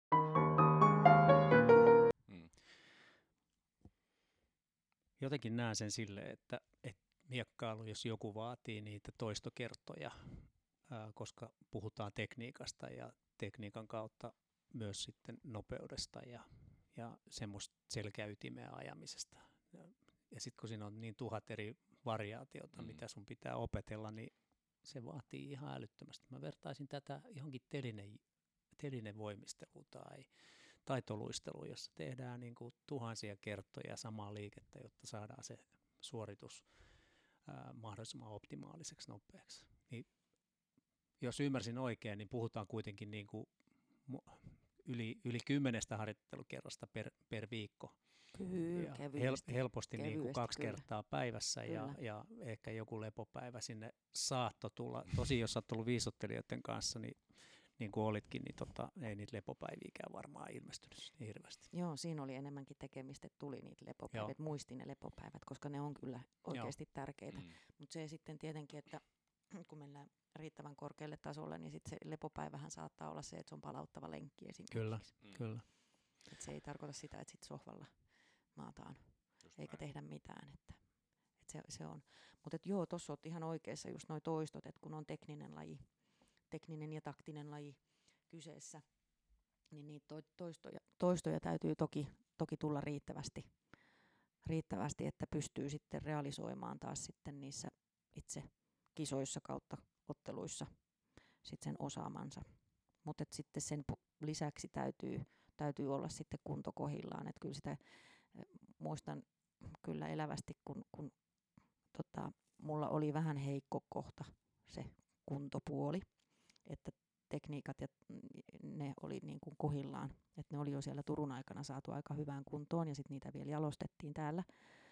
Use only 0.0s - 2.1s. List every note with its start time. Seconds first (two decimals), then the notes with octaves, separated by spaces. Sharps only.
0.12 D#3 B5
0.35 D#2 C#6
0.58 D#2 D#6
0.81 G#3 C#6
1.05 D#2 F5
1.28 D#2 C#5
1.51 A#2 B4
1.69 A#4
1.76 A#2
1.87 A#4